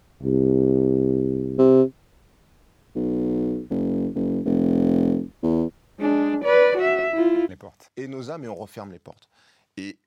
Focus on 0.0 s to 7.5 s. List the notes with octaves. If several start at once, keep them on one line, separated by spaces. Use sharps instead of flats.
C2
C3
B1
F#1
F#1
F1
E2
G#3 D4
B4 D5
F#4 E5
E4 F4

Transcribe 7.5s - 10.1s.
les portes. Et nos âmes et on referme les portes. Et